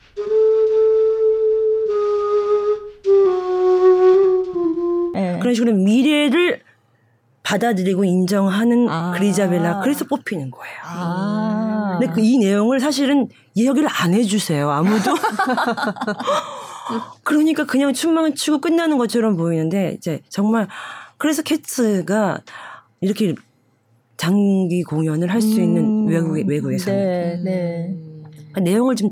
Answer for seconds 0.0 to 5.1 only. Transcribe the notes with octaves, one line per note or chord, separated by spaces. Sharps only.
G#4
A4
A4
G#4
G4
F#4
G4
F#4
F#4
F4
E4
F4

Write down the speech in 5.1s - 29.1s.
예. 그런 식으로 미래를 받아들이고 인정하는 아. 그리자벨라 그래서 뽑히는 거예요. 아. 근데 그이 내용을 사실은 이야기를 안 해주세요 아무도. 그러니까 그냥 춤만 추고 끝나는 것처럼 보이는데 이제 정말 그래서 캐츠가 이렇게 장기 공연을 할수 있는 음. 외국 외국에서는 네, 네. 그러니까 내용을 좀